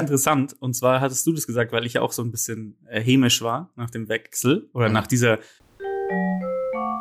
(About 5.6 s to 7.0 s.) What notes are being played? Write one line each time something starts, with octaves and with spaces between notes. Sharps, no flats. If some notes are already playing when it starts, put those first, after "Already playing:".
G4 A#4 G5
F#3 D5 G#5
C5 E6
A3 F5 F#5 C#6 D6